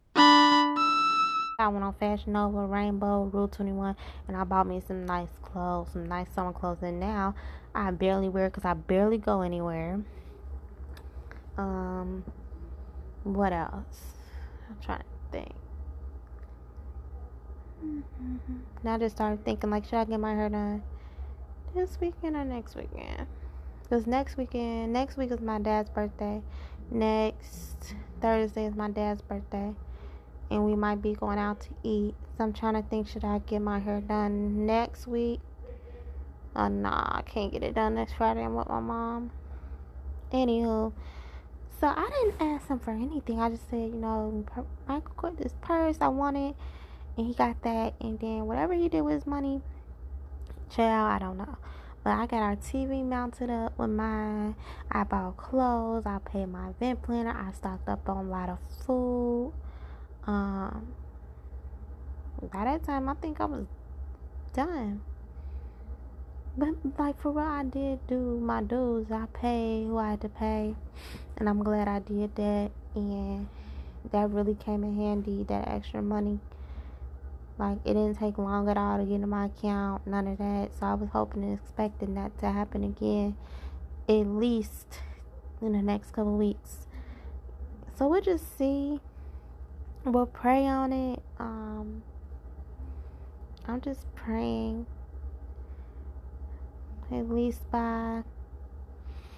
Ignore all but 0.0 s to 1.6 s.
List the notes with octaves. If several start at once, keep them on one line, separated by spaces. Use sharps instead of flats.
D4 B5
E6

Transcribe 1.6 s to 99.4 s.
I went on Fashion Nova, Rainbow, Rue 21, and I bought me some nice clothes, some nice summer clothes. And now I barely wear because I barely go anywhere. Um, what else? I'm trying to think. Mm-hmm. Now I just started thinking like, should I get my hair done this weekend or next weekend? Because next weekend, next week is my dad's birthday. Next Thursday is my dad's birthday. And we might be going out to eat. So I'm trying to think, should I get my hair done next week? Oh, nah, I can't get it done next Friday. I'm with my mom. Anywho, so I didn't ask him for anything. I just said, you know, Michael got this purse I wanted, and he got that. And then whatever he did with his money, child, I don't know. But I got our TV mounted up with mine. I bought clothes. I paid my event planner. I stocked up on a lot of food. Um, by that time, I think I was done. But like for what I did do my dues, I paid who I had to pay, and I'm glad I did that. And that really came in handy. That extra money, like it didn't take long at all to get in my account. None of that. So I was hoping and expecting that to happen again, at least in the next couple weeks. So we'll just see. we'll pray on it. Um, I'm just praying at least by